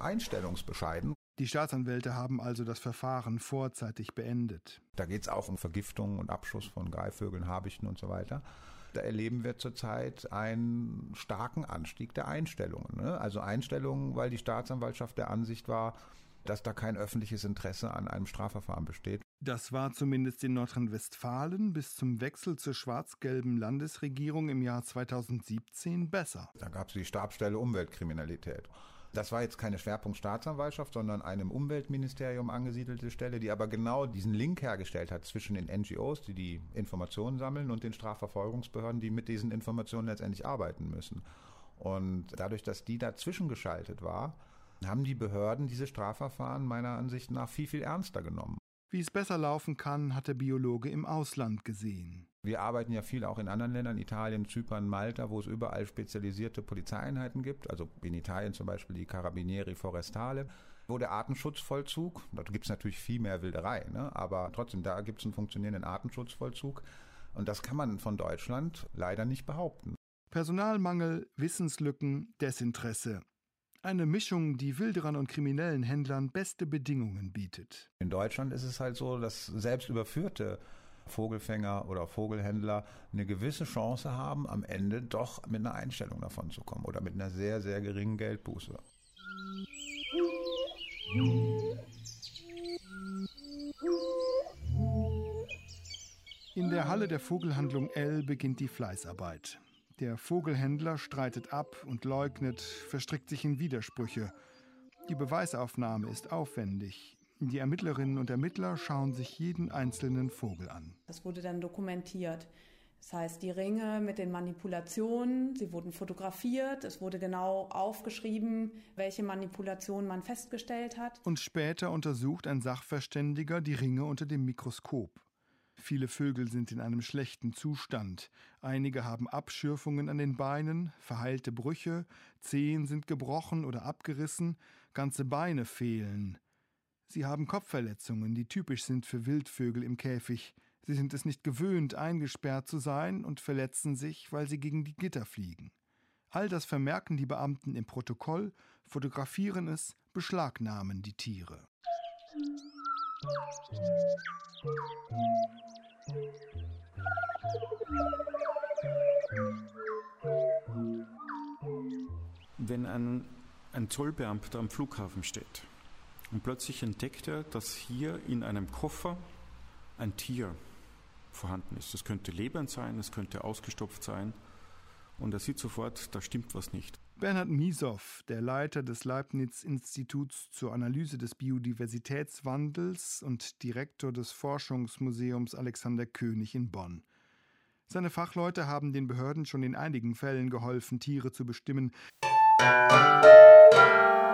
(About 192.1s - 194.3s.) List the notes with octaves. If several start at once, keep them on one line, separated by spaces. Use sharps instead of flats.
A5
B2
D3 G3 D5
F4 A4 D#5
G3 A3 A#3